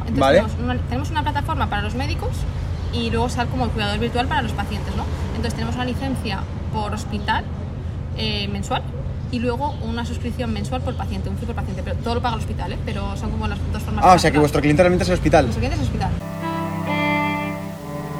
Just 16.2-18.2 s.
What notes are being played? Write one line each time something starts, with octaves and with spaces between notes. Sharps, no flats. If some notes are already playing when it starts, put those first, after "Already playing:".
Already playing: G2 E3 G3
E4
D4
E2 D3 G3